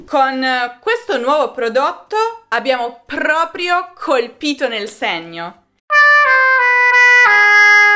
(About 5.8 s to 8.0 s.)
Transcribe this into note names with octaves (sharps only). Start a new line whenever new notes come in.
D5
C5
B4
B4
G#4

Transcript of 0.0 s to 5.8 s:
Con eh, questo nuovo prodotto abbiamo proprio colpito nel segno.